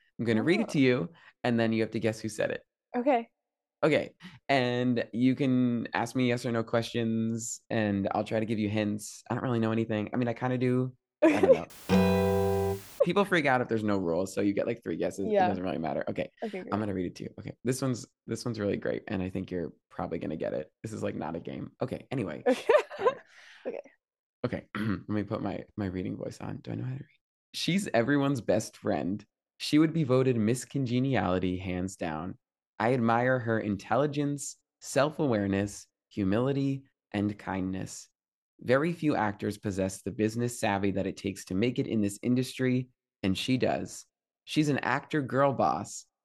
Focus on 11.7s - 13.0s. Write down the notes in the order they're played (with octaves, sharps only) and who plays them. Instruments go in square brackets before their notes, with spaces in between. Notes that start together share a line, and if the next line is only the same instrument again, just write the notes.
[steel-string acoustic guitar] F#2 G4 B4 E5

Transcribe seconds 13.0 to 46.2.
People freak out if there's no rules, so you get like three guesses. It Yeah. doesn't really matter. Okay, Okay, great. I'm gonna read it to you. Okay, this one's this one's really great, and I think you're probably gonna get it. This is like not a game. Okay. Anyway, Okay. Okay, let me put my my reading voice on. Do I know how to read? She's everyone's best friend. She would be voted Miss Congeniality hands down. I admire her intelligence, self-awareness, humility, and kindness. Very few actors possess the business savvy that it takes to make it in this industry, and she does. She's an actor girl boss.